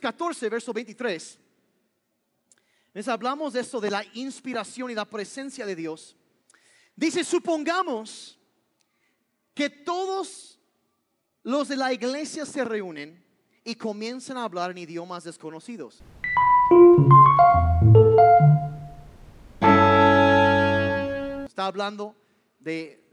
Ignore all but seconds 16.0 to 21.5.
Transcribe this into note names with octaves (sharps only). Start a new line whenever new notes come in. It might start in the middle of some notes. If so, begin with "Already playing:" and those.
B6
B5
F4
C#3
C6
C#6
F5
E2
A2
A4
F5
D3
G2 C#4 E4 A4